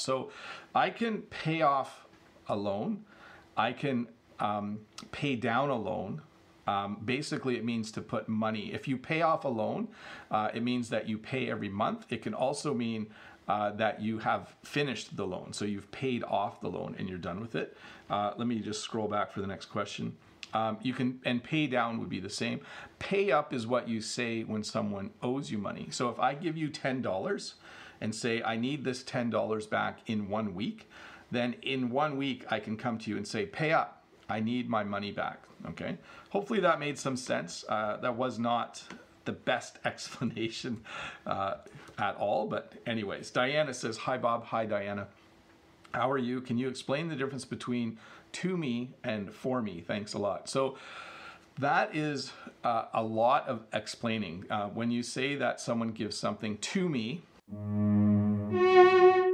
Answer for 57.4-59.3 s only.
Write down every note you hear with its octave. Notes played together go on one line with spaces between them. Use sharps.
G#2
F#4